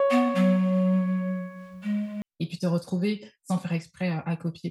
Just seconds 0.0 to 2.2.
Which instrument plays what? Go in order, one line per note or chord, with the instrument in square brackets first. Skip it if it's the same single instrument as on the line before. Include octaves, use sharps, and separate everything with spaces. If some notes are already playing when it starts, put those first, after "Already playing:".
Already playing: [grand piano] C#5
[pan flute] B3
F#3
G#3